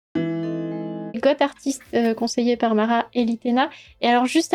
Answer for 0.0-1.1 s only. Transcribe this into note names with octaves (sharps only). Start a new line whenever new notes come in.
E3 G#3
C4 D#4 A4 D#5
G#3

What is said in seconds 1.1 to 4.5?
Got Artist, euh, conseillé par Mara et Litena. Et alors juste